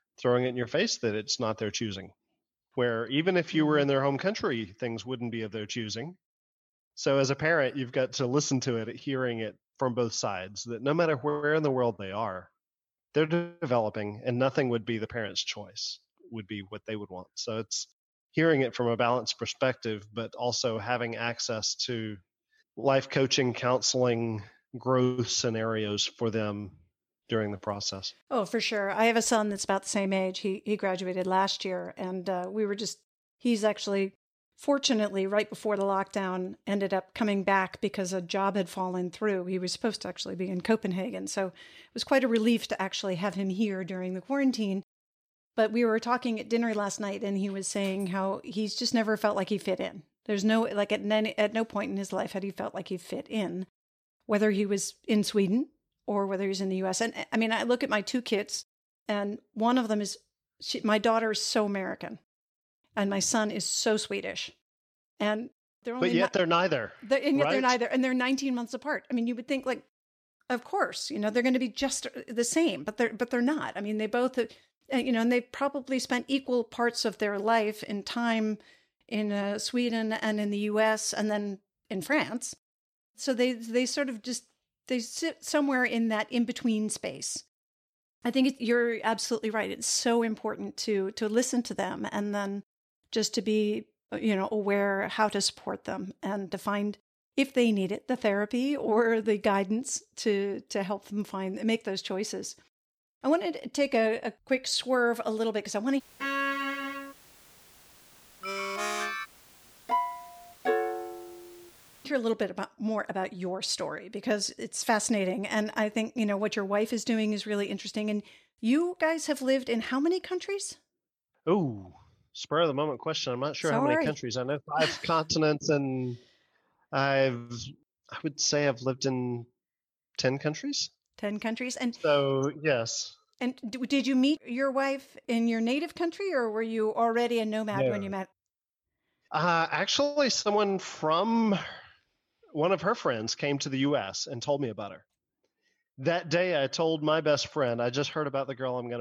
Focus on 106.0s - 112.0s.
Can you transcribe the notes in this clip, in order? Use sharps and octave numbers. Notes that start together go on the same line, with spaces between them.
C#4 C#5
G3 E6 D7
C#6 F6 C#7
G#3 F4 D#5
D6 G6 A6
F5 B5
F4 A4 C#5 F#5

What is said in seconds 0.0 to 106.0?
throwing it in your face that it's not their choosing. Where even if you were mm-hmm. in their home country, things wouldn't be of their choosing. So as a parent, you've got to listen to it, hearing it from both sides, that no matter where in the world they are, they're developing and nothing would be the parent's choice would be what they would want. So it's hearing it from a balanced perspective, but also having access to life coaching, counseling, growth scenarios for them during the process. Oh, for sure. I have a son that's about the same age. He he graduated last year, and uh, we were just he's actually fortunately right before the lockdown ended up coming back because a job had fallen through. He was supposed to actually be in Copenhagen, so it was quite a relief to actually have him here during the quarantine. But we were talking at dinner last night and he was saying how he's just never felt like he fit in. There's no, like at, any, at no point in his life had he felt like he fit in, whether he was in Sweden or whether he was in the US. And I mean, I look at my two kids and one of them is, she, my daughter is so American and my son is so Swedish. And they're only But yet they're neither. They're, and yet right? they're neither. And they're 19 months apart. I mean, you would think like, of course, you know, they're going to be just the same, but they're, but they're not. I mean, they both, you know, and they probably spent equal parts of their life in time in uh, Sweden and in the U.S. and then in France. So they they sort of just they sit somewhere in that in between space. I think it, you're absolutely right. It's so important to to listen to them and then just to be you know aware how to support them and to find if they need it the therapy or the guidance to to help them find make those choices. I wanted to take a, a quick swerve a little bit because I want to